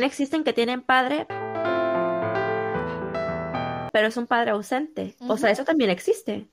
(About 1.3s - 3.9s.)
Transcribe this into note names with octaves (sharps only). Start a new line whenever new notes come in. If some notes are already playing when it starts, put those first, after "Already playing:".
Already playing: A2 G4
A3
E4
C4 F4
E4
F3 F4
A2
G4
A3
E2 B4
G3
E5
E2
B2 G5